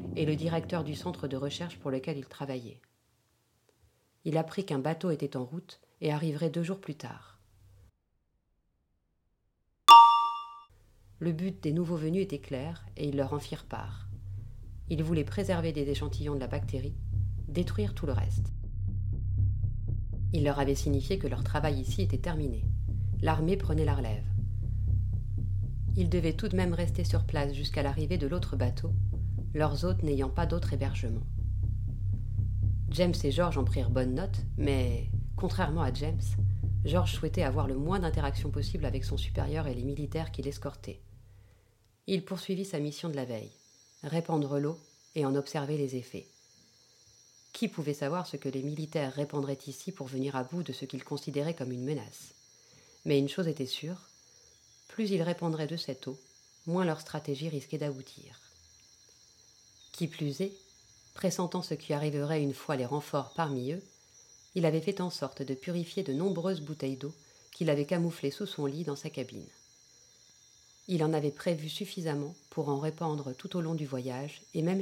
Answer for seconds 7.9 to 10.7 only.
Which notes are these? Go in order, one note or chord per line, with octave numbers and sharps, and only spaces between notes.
A#5 D6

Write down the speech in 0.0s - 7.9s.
et le directeur du centre de recherche pour lequel il travaillait. Il apprit qu'un bateau était en route et arriverait deux jours plus tard.